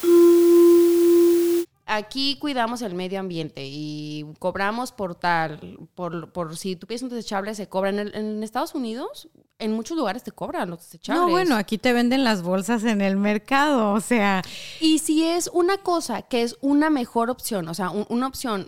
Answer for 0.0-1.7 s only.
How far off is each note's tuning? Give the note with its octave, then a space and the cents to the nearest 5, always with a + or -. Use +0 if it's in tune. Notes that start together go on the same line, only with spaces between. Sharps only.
F4 -30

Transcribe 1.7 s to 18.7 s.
aquí cuidamos el medio ambiente y cobramos por tal, por, por si tú pides un desechable, se cobra. En, en Estados Unidos, en muchos lugares te cobran los desechables. No, bueno, aquí te venden las bolsas en el mercado, o sea. Y si es una cosa que es una mejor opción, o sea, un- una opción